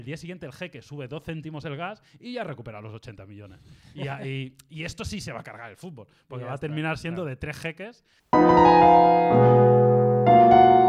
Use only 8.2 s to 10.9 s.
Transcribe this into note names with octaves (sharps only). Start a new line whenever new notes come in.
F3 B3 D#4 B5
B5
A#5
G#5
F5
B2 G#3 B3
F#3 A#3 F4 F5
F#5